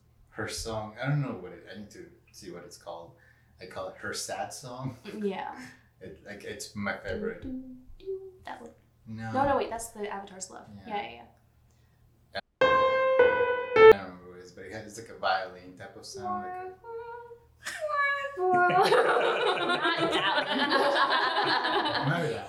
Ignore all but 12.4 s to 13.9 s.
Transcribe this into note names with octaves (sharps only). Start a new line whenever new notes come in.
C5
B4
A4